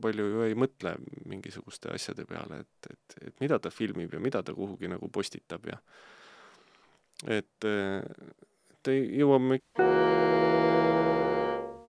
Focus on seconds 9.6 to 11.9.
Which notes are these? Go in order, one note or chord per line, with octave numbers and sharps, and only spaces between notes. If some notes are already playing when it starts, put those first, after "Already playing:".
C#2 E3 A#3 F#4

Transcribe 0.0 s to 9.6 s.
palju ju ei mõtle mingisuguste asjade peale, et, et, et mida ta filmib ja mida ta kuhugi nagu postitab ja et, et jõuame